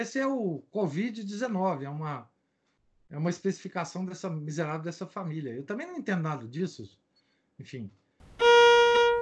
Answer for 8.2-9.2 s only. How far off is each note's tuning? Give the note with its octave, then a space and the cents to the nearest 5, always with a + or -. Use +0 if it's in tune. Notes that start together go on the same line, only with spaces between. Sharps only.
A#4 +30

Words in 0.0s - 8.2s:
Esse é o Covid-19, é uma, é uma especificação dessa miserável dessa família. Eu também não entendo nada disso, enfim.